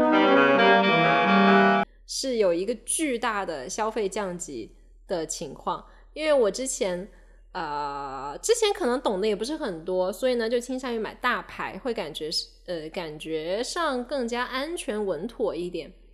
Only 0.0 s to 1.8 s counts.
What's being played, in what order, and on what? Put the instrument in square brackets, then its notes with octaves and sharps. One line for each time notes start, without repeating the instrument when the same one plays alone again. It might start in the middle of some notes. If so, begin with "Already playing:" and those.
Already playing: [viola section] B3 D#4
[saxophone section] G3
[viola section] C#4
[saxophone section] C#3
[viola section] G3 [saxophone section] A#3
[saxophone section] A#3
[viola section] E3
[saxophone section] C#3
[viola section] G3 [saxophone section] A#3
[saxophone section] E3